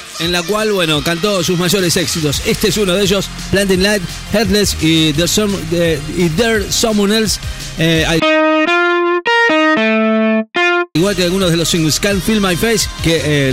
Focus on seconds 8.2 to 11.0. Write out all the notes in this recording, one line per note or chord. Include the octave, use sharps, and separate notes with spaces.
D#4
F4
A#4
D#4
A3
F4